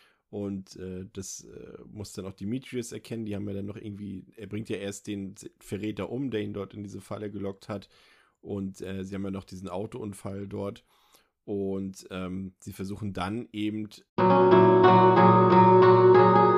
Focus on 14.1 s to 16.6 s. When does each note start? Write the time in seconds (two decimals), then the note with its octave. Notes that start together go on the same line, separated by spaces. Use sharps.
14.18 A#2 F#3 B3
14.30 C#4
14.51 A#2 F#3 E4
14.83 A#2 F#3 F#4
15.16 A#2 F#3 G#4
15.50 A#2 F#3
15.82 A#2 F#3 F#4
16.14 A#2 F#3 G#4
16.35 G#4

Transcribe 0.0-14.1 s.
Und äh, das äh, muss dann auch Demetrius erkennen. Die haben ja dann noch irgendwie, er bringt ja erst den Verräter um, der ihn dort in diese Falle gelockt hat. Und äh, sie haben ja noch diesen Autounfall dort. Und ähm, sie versuchen dann eben,